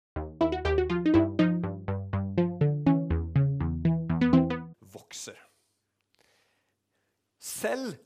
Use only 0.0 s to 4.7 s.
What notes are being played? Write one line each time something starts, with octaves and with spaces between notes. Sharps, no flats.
D#2
D#2 E4
F#4
D#2 G4
F#4
F3 F4
D#4
G2 E4
F3 D#4
G2
G2
G2
F3
D3
E3 C#4
E2
C#3
E2
E3
E2
B3
E3 C4
B3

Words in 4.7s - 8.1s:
vokser. Selv